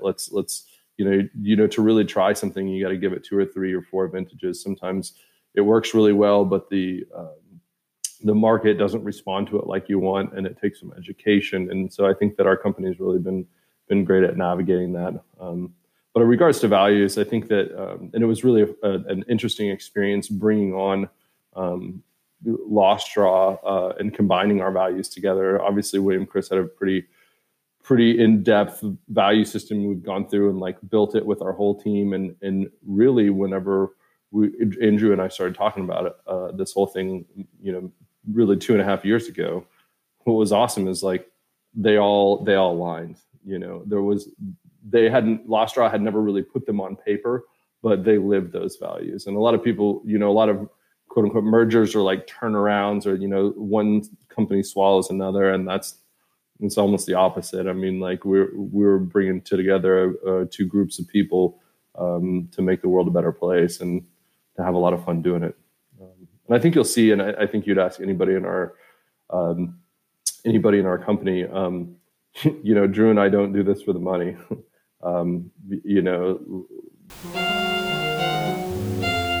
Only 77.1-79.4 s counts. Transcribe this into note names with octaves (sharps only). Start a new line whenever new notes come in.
F3
F#3 F5
G#3
F#3
D#3
F3 F#5
G#3
F#3
F#2
G#2
F#2
F2 F5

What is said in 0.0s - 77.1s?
Let's let's you know you know to really try something, you got to give it two or three or four vintages. Sometimes it works really well, but the um, the market doesn't respond to it like you want, and it takes some education. And so I think that our company has really been been great at navigating that. Um, but in regards to values, I think that, um, and it was really a, an interesting experience bringing on um, Lost Draw uh, and combining our values together. Obviously, William Chris had a pretty pretty in-depth value system we've gone through and like built it with our whole team and and really whenever we andrew and i started talking about it uh, this whole thing you know really two and a half years ago what was awesome is like they all they all aligned you know, there was they hadn't Lost Draw had never really put them on paper, but they lived those values. And a lot of people, you know, a lot of quote unquote mergers or like turnarounds or you know one company swallows another and that's it's almost the opposite i mean like we're we're bringing together uh, two groups of people um, to make the world a better place and to have a lot of fun doing it um, and i think you'll see and I, I, think you'd ask anybody in our um, anybody in our company, um, you know, Drew and I don't do this for the money. um, you know,